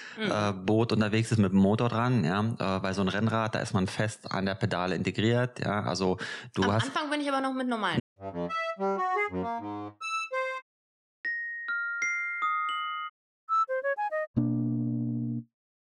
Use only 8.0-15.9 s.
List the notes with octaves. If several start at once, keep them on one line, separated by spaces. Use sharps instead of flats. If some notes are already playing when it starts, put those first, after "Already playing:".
G2
F2
E5
G3
F#4
G#4
F#2
A#3
G#2
E6
C5
A#6
F6
C7
D#6
F#7
E6
C5
C#5
G#5
D#5
B2 A#3 D4